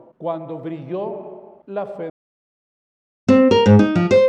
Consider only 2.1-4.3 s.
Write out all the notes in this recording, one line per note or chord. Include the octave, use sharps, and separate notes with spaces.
C4
A#4
G#2
D#4
F3
C5